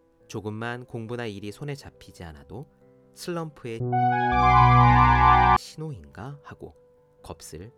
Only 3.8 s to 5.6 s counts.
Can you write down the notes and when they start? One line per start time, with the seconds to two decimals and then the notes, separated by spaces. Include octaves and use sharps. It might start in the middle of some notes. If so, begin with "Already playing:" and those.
Already playing: B2
3.92 F#5
4.02 B2
4.12 G#5
4.31 B1 D6
4.42 C6
4.51 B5
4.60 B2
4.81 A#5
4.89 B1 A5
5.09 G#5
5.19 B1 F#5
5.28 G5